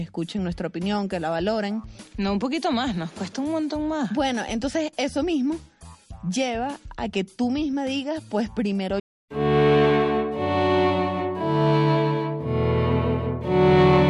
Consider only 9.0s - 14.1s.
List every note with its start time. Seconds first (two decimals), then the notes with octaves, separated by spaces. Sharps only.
9.34 D2 D3 A3 F#4
10.36 F#2 F#3 D4 F#4
11.39 D3 A3 E4
12.42 E2 B2 A3
13.44 E2 D3 F#3 D4 F#4